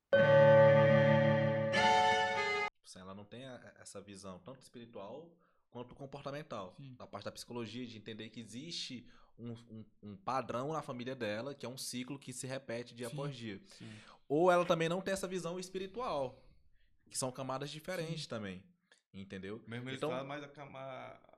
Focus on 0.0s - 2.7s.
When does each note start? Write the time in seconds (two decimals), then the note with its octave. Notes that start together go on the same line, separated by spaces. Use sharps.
0.13 A2 D3 C#5
1.73 A4 F#5
2.36 G#4